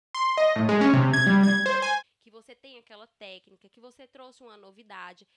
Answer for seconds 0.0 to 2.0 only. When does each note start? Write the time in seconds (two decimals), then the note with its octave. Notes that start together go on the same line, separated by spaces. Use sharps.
0.14 C6
0.37 D#5
0.56 A2
0.69 G#3
0.81 C#4
0.93 C3
1.14 G#6
1.27 G3
1.43 G#6
1.66 C5
1.82 G#5